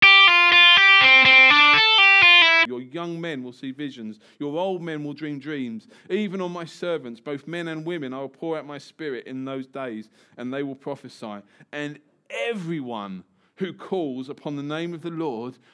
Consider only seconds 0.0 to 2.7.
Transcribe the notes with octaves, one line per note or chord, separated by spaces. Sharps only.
G4
F4
F4
G4
C4
C4
D4
A4
G4
F4
E4